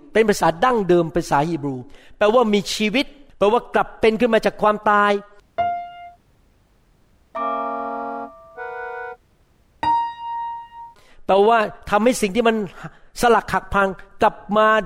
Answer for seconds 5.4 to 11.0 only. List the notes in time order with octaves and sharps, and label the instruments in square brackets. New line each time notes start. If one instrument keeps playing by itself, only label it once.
[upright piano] F5
[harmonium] A#3 C#4 [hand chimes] E5 A#5 D6
[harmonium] A#4 B4 F#5
[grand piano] A#5